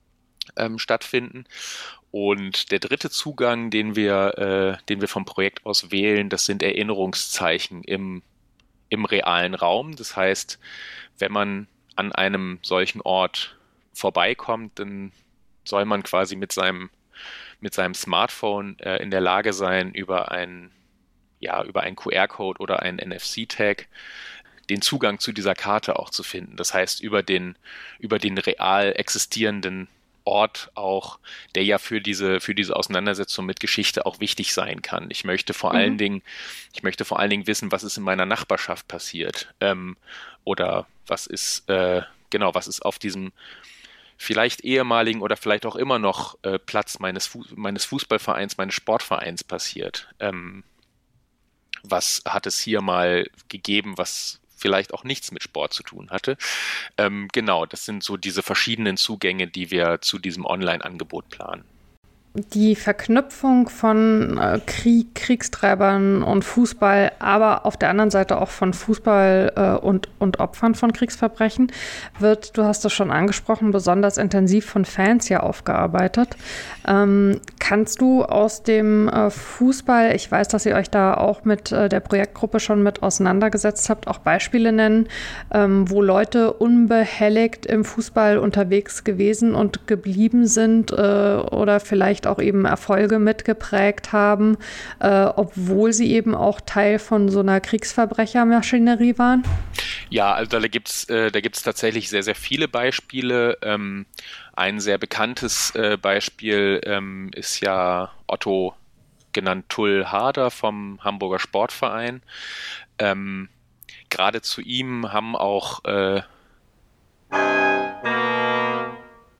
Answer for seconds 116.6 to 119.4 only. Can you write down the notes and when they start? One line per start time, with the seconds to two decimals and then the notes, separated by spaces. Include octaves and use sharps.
117.33 G2 C3 D#5 G#5
118.04 B2 A#3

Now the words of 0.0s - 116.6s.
ähm, stattfinden. Und der dritte Zugang, den wir, äh, den wir vom Projekt aus wählen, das sind Erinnerungszeichen im im realen Raum. Das heißt, wenn man an einem solchen Ort vorbeikommt, dann soll man quasi mit seinem, mit seinem Smartphone äh, in der Lage sein, über ein, ja, einen QR-Code oder einen NFC-Tag den Zugang zu dieser Karte auch zu finden. Das heißt, über den, über den real existierenden Ort auch, der ja für diese, für diese Auseinandersetzung mit Geschichte auch wichtig sein kann. Ich möchte vor mhm. allen Dingen, ich möchte vor allen Dingen wissen, was ist in meiner Nachbarschaft passiert. Ähm, oder was ist, äh, genau, was ist auf diesem vielleicht ehemaligen oder vielleicht auch immer noch äh, Platz meines, Fu meines Fußballvereins, meines Sportvereins passiert. Ähm, was hat es hier mal gegeben, was vielleicht auch nichts mit Sport zu tun hatte. Ähm, genau, das sind so diese verschiedenen Zugänge, die wir zu diesem Online-Angebot planen die Verknüpfung von äh, Krieg, Kriegstreibern und Fußball, aber auf der anderen Seite auch von Fußball äh, und, und Opfern von Kriegsverbrechen wird, du hast es schon angesprochen, besonders intensiv von Fans ja aufgearbeitet. Ähm, kannst du aus dem äh, Fußball, ich weiß, dass ihr euch da auch mit der Projektgruppe schon mit auseinandergesetzt habt, auch Beispiele nennen, ähm, wo Leute unbehelligt im Fußball unterwegs gewesen und geblieben sind äh, oder vielleicht auch eben Erfolge mitgeprägt haben, äh, obwohl sie eben auch Teil von so einer Kriegsverbrechermaschinerie waren? Ja, also da gibt es äh, tatsächlich sehr, sehr viele Beispiele. Ähm, ein sehr bekanntes äh, Beispiel ähm, ist ja Otto genannt Tull Harder vom Hamburger Sportverein. Ähm, Gerade zu ihm haben auch äh,